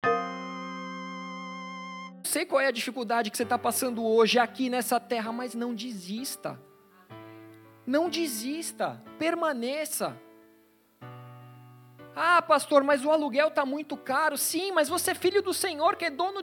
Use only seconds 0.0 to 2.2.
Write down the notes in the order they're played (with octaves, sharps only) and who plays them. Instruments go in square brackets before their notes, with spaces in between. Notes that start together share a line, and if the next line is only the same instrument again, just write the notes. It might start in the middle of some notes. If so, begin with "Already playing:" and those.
[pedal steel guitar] F#3 C4 [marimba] A#4 F5 A6 [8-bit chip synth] C6 [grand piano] D#6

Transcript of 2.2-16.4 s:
sei qual é a dificuldade que você está passando hoje aqui nessa terra, mas não desista. Não desista, permaneça. Ah, pastor, mas o aluguel está muito caro. Sim, mas você é filho do Senhor, que é dono